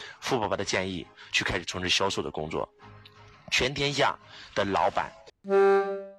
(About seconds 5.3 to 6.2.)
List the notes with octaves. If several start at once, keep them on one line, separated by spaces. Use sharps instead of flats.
G3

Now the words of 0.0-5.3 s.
富爸爸的建议，去开始从事销售的工作。全天下的老板。